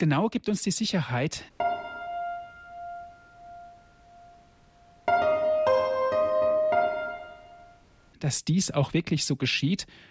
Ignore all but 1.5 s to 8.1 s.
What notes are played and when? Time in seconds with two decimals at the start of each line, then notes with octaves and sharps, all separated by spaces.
1.60 F5
5.08 F5
5.22 D#5
5.67 C5
6.12 D#5
6.42 D#5
6.72 F5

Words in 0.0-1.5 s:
genau gibt uns die Sicherheit,